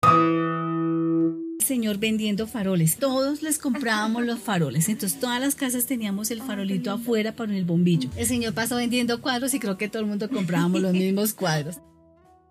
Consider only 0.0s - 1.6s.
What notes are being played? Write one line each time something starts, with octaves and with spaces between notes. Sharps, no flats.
E3 D#6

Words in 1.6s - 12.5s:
señor vendiendo faroles. Todos les comprábamos los faroles. Entonces todas las casas teníamos el farolito afuera para el bombillo. El señor pasó vendiendo cuadros y creo que todo el mundo comprábamos los mismos cuadros.